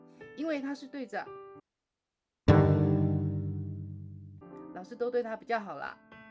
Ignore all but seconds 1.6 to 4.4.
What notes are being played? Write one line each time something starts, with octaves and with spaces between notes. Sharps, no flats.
G2 D3 D#3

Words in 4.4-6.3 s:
老师都对他比较好啦。